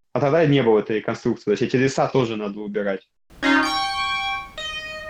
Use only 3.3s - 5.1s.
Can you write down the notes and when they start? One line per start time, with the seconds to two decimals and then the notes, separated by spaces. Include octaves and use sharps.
3.43 C#4 D#4 F4
3.63 G5 C#6
4.58 D#5